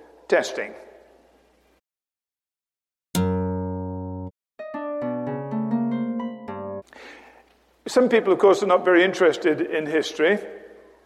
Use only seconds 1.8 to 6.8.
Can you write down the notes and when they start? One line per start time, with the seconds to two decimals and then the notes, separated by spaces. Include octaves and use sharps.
3.15 F#2
4.59 D#5
4.74 D4
5.01 B2
5.27 C#3
5.51 A3
5.71 A#3
5.91 C5
6.19 B5
6.48 G2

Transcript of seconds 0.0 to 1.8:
testing.